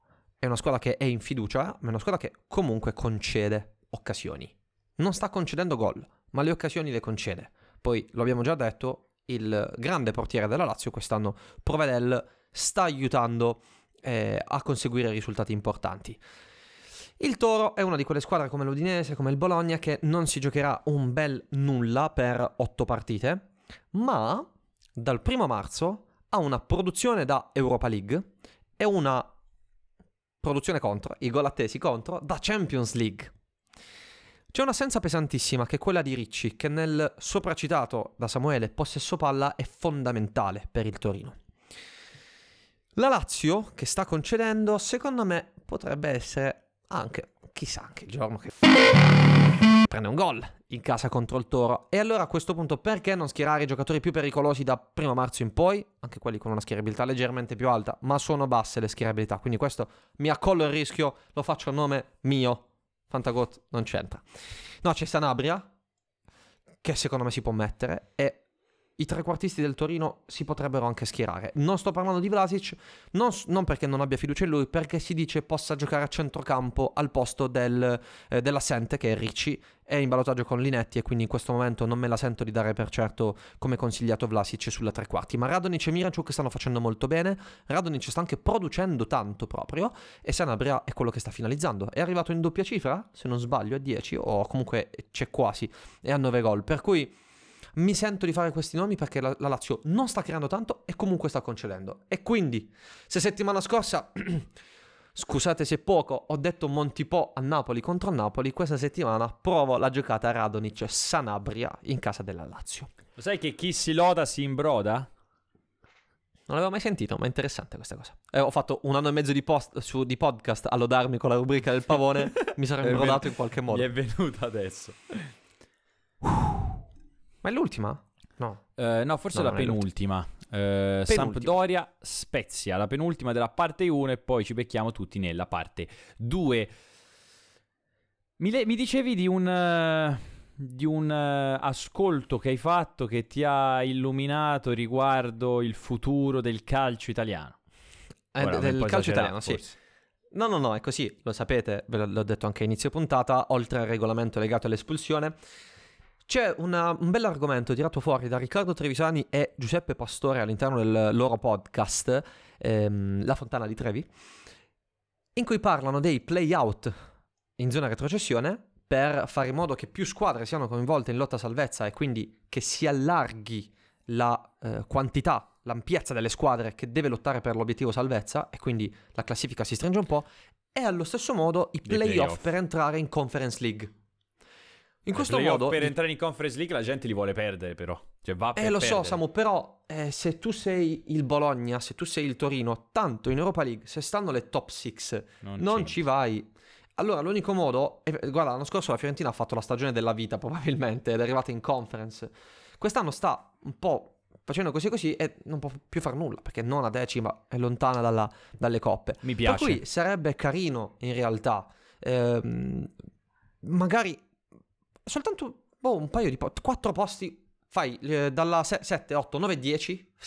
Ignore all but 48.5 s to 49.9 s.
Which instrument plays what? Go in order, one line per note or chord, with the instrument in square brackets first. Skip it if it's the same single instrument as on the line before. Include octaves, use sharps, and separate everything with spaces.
[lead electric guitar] C4 D#4
A#4 C5
D3 F#3
A3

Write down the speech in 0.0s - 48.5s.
è una squadra che è in fiducia, ma è una squadra che comunque concede occasioni. Non sta concedendo gol, ma le occasioni le concede. Poi, lo abbiamo già detto, il grande portiere della Lazio quest'anno, Provedel, sta aiutando eh, a conseguire risultati importanti. Il Toro è una di quelle squadre come l'Udinese, come il Bologna, che non si giocherà un bel nulla per otto partite, ma dal primo marzo ha una produzione da Europa League e una produzione contro, i gol attesi contro, da Champions League. C'è un'assenza pesantissima che è quella di Ricci, che nel sopracitato da Samuele possesso palla è fondamentale per il Torino. La Lazio, che sta concedendo, secondo me potrebbe essere anche, chissà, anche il giorno che